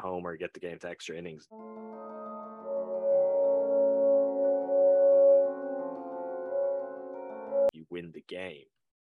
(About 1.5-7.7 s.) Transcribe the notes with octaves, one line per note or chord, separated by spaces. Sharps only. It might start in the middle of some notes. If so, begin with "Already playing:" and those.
Already playing: A3
F4
A3
D#4
D#4
A3
A3
F#2
F#2
F#3
D#3
C#4
A3
C#4
F#4
F#3
C4
F#3
F#4
F#3
F#3
C#4
F#3
F#4
C4
C4
F3
F3
F#4
F#4
C#3
F#4
C4
F#4
A#4
A3
C#3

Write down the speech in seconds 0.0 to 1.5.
homer, get the game to extra innings,